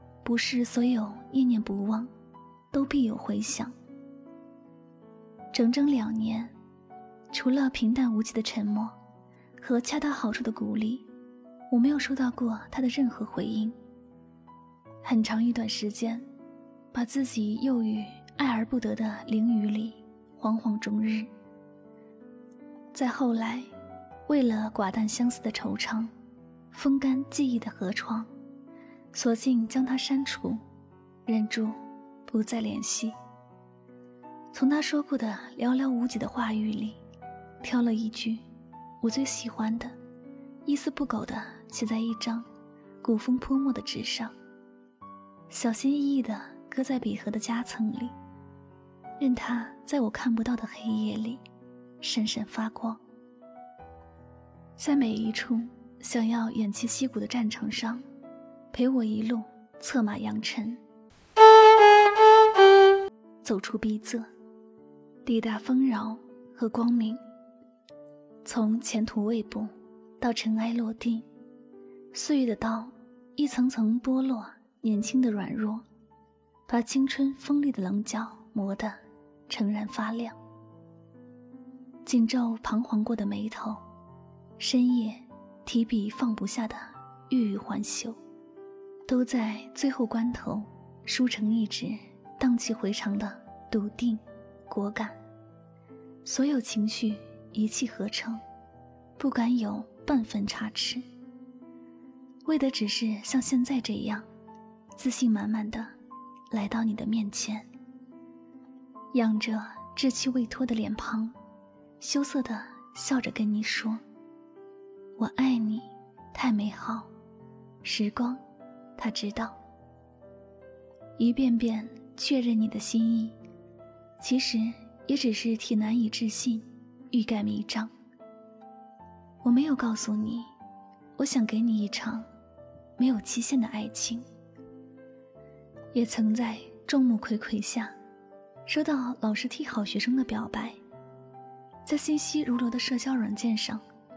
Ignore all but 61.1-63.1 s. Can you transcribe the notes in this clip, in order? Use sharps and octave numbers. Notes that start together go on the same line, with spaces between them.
A4
G#4
A4
G4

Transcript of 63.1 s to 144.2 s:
走出逼仄，抵达丰饶和光明。从前途未卜到尘埃落定，岁月的刀一层层剥落年轻的软弱，把青春锋利的棱角磨得诚然发亮。紧皱彷徨过的眉头，深夜提笔放不下的欲语还休，都在最后关头书成一纸荡气回肠的笃定果敢。所有情绪一气呵成，不敢有半分差池。为的只是像现在这样，自信满满的来到你的面前，仰着稚气未脱的脸庞。羞涩的笑着跟你说：“我爱你，太美好。”时光，他知道。一遍遍确认你的心意，其实也只是替难以置信欲盖弥彰。我没有告诉你，我想给你一场没有期限的爱情。也曾在众目睽睽下，收到老师替好学生的表白。在信息如流的社交软件上，